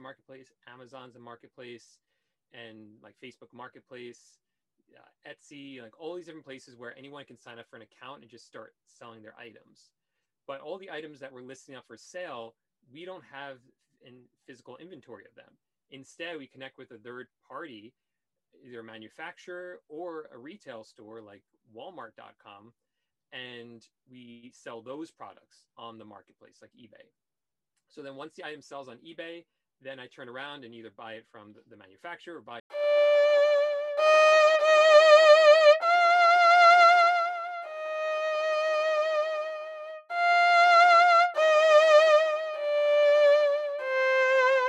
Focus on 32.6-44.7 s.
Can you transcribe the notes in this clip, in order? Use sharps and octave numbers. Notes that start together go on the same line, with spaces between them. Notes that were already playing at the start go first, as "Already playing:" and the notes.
D5
D#5
D#5
F5
D#5
F5
D#5
D5
C5